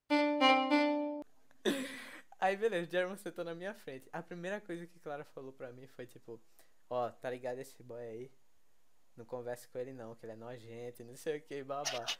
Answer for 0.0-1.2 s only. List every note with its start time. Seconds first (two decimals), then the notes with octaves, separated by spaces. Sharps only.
0.10 D4
0.41 C4
0.71 D4